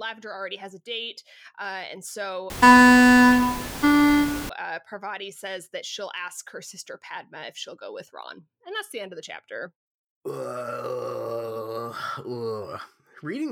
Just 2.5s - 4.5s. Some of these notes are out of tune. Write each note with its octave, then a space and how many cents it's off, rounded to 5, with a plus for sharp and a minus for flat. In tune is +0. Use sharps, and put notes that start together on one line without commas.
B3 +10
D4 -10